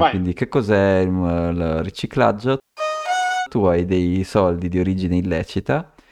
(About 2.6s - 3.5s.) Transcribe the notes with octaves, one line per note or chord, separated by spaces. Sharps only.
D#5
F#5